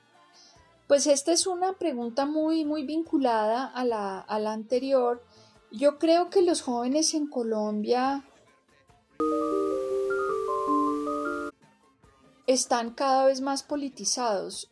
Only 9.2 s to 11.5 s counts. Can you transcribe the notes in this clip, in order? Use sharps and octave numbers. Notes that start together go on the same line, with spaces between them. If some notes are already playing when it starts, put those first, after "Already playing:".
Already playing: D#4 A#4 D#6
D5
D6
G4
C5
G4
G4 F6
D#6
A4 D6
D5 C6
D4 C6
A4 D6
D5 D#6
F4 F6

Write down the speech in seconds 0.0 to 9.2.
Pues esta es una pregunta muy, muy vinculada a la, a la anterior. Yo creo que los jóvenes en Colombia